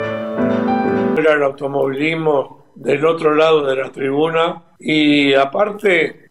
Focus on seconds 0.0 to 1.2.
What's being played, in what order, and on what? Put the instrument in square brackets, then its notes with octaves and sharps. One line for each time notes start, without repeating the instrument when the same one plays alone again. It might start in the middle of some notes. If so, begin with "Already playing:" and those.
Already playing: [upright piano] A2 A3 D5
A2 G3 B3 E5
G5
A2 G3 B3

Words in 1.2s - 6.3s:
era el automovilismo del otro lado de la tribuna y aparte